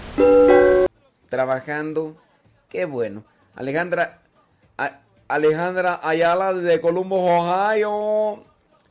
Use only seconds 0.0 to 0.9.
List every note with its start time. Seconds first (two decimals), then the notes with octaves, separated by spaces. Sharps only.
0.18 D4 G4 B4
0.48 F#4 C#5 G5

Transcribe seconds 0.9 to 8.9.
Trabajando. Qué bueno. Alejandra, Alejandra Ayala de Columbus, Ohio.